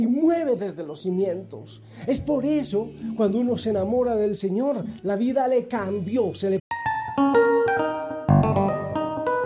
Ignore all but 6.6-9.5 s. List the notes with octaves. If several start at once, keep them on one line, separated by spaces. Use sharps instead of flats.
A#5
A5
C#4
A#4
G5
D#4
G1
A3
G3
D#5
D#4
B4